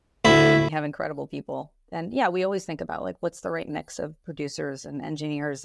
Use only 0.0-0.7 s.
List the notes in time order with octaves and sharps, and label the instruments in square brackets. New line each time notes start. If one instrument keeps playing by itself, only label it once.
[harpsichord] D2 E4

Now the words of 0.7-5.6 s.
have incredible people. And yeah, we always think about like what's the right mix of producers and engineers